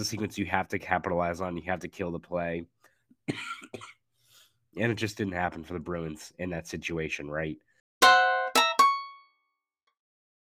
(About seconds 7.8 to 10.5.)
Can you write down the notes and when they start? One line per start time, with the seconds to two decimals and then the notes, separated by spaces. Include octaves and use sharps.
8.02 C5 E5 F#5 C6
8.55 E5 A#5
8.79 C#6